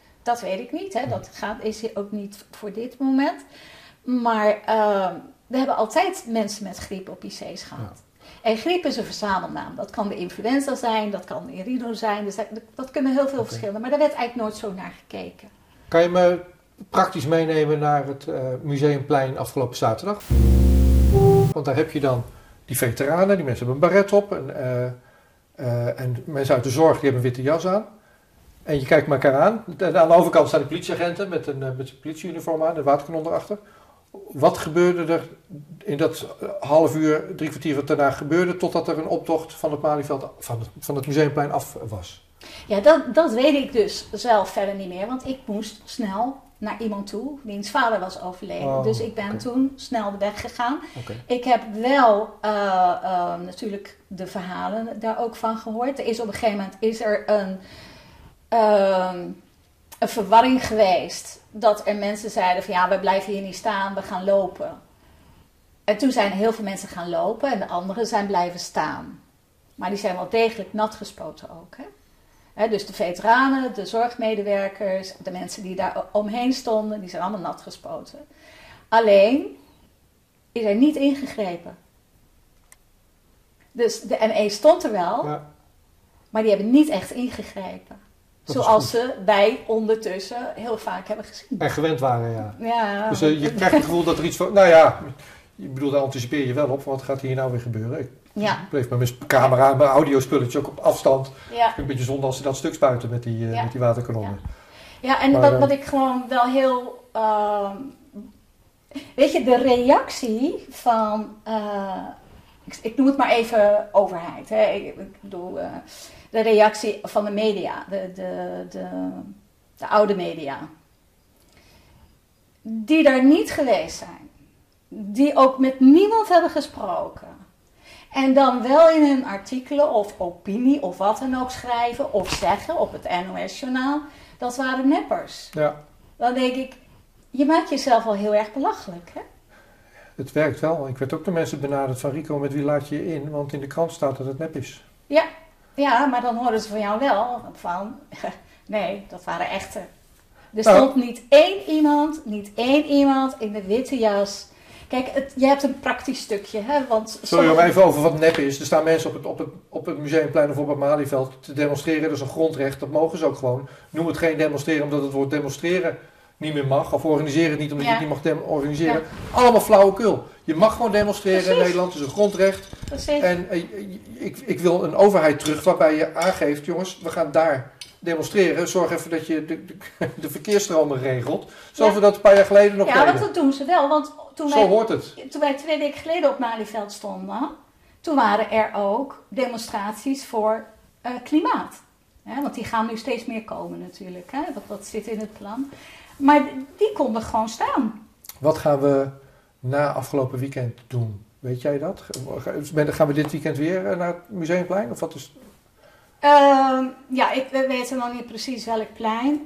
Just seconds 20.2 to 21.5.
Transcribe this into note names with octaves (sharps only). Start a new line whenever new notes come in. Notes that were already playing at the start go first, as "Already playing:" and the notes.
C2 A#2
A#2 D3 E3 G4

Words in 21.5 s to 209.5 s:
Want daar heb je dan die veteranen, die mensen hebben een baret op. En, eh, eh, en mensen uit de zorg die hebben een witte jas aan. En je kijkt elkaar aan. En aan de overkant staan de politieagenten met een, eh, met een politieuniform aan, een waterkanon erachter. Wat gebeurde er in dat eh, half uur, drie kwartier wat daarna gebeurde, totdat er een optocht van het Malieveld, van het, van het Museumplein af was? Ja, dat, dat weet ik dus zelf verder niet meer. Want ik moest snel naar iemand toe. Wiens vader was overleden. Oh, dus ik ben toen snel de weg gegaan. Oké. Ik heb wel eh, natuurlijk de verhalen daar ook van gehoord. Er is op een gegeven moment is er een, ehm, een verwarring geweest. Dat er mensen zeiden van ja, we blijven hier niet staan, we gaan lopen. En toen zijn heel veel mensen gaan lopen en de anderen zijn blijven staan. Maar die zijn wel degelijk nat gespoten ook. Hè? Hè, dus de veteranen, de zorgmedewerkers, de mensen die daar omheen stonden, die zijn allemaal nat gespoten. Alleen is er niet ingegrepen. Dus de ME stond er wel, Ja. maar die hebben niet echt ingegrepen. Zoals ze wij ondertussen heel vaak hebben gezien. En gewend waren, ja. Ja, Dus eh, je krijgt het gevoel dat er iets van... Nou ja, ik bedoel, daar anticipeer je wel op. Wat gaat hier nou weer gebeuren? Ik ja, bleef met mijn camera mijn audiospulletje ook op afstand. ja. Een beetje zonde als ze dat stuk spuiten met die, eh, Ja. met die waterkanonnen. Ja, en Maar, wat, eh, wat ik gewoon wel heel. ehm, weet je, de reactie van. Ik, ik noem het maar even overheid. Hè. Ik, ik bedoel, eh, de reactie van de media, de, de, de, de oude media. Die daar niet geweest zijn. Die ook met niemand hebben gesproken. En dan wel in hun artikelen of opinie of wat dan ook schrijven of zeggen op het NOS-journaal. Dat waren neppers. Ja, Dan denk ik, je maakt jezelf al heel erg belachelijk. Hè? Het werkt wel. Ik werd ook de mensen benaderd van Rico, met wie laat je je in? Want in de krant staat dat het nep is. Ja, ja, maar dan horen ze van jou wel van, nee, dat waren echte. Er Nou. stond niet één iemand, niet één iemand in de witte jas. Kijk, het, je hebt een praktisch stukje, hè? Want Sorry om even over wat nep is. Er staan mensen op het, op het, op het museumplein of op het Malieveld te demonstreren. Dat is een grondrecht. Dat mogen ze ook gewoon. Noem het geen demonstreren omdat het woord demonstreren niet meer mag. Of organiseer het niet omdat je Ja. het niet mag organiseren. Allemaal flauwekul. Je mag gewoon demonstreren in. Nederland. Het is een grondrecht. Precies. En eh, ik, ik wil een overheid terug waarbij je aangeeft, jongens, we gaan daar demonstreren. Zorg even dat je de, de, de verkeersstromen regelt. Zoals Ja. we dat een paar jaar geleden nog ja, want deden. dat doen ze wel. Want toen Zo wij, hoort het. toen wij twee weken geleden op Malieveld stonden, toen waren er ook demonstraties voor eh, klimaat. Want die gaan nu steeds meer komen natuurlijk. Hè? Dat, dat zit in het plan. Maar die konden gewoon staan. Wat gaan we na afgelopen weekend doen? Weet jij dat? Ga- Gaan we dit weekend weer eh, naar het museumplein? Of wat is... Ehm, ja, ik we weten nog niet precies welk plein.